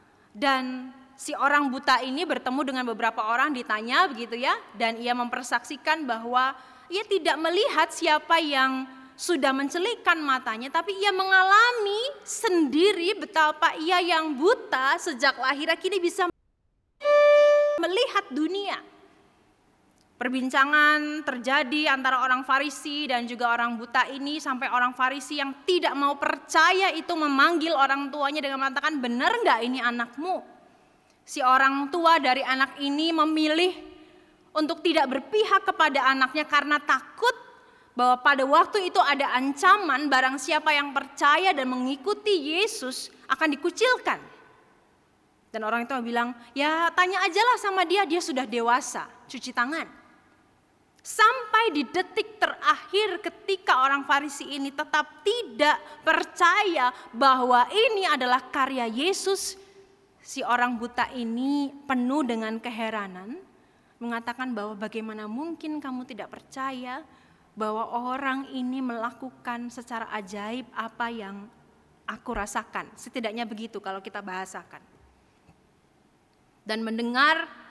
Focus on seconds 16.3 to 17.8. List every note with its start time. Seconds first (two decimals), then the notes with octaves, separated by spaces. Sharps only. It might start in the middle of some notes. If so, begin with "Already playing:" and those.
17.02 D5